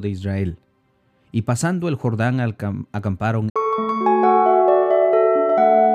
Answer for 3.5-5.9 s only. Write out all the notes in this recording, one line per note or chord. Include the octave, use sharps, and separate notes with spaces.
A4 C#6
C#6
A3
C#6
F#4
G#5
A4 F#5
F#4 E5
A4 D5
F#4 E5
A4
D4
E5
A3 F#5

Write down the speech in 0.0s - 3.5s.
de Israel. Y pasando el Jordán acamparon